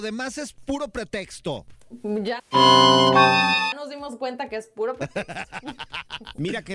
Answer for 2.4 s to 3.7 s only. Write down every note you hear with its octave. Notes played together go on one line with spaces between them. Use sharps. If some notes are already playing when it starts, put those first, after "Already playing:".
F#2 C3 C#4 B5 C6 F#6
G5 A5 C#6 D#6 G6